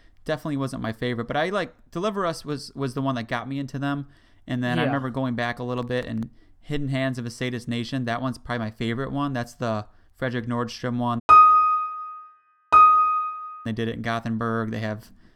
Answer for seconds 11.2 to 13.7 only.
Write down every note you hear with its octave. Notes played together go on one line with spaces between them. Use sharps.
D#6
D#6